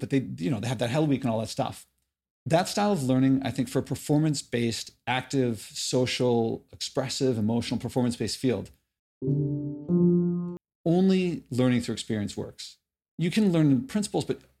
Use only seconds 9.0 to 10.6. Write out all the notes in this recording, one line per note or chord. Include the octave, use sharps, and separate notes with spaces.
C3
D3
F3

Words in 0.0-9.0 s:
But they, you know, they have that Hell Week and all that stuff. That style of learning, I think, for a performance-based, active, social, expressive, emotional, performance-based field,